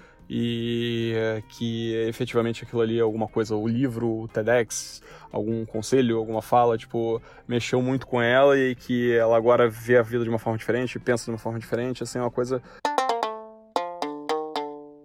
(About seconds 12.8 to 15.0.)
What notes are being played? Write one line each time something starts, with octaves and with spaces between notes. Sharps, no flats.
D4
C4
A#3
A3
F3
D3
D#3
D3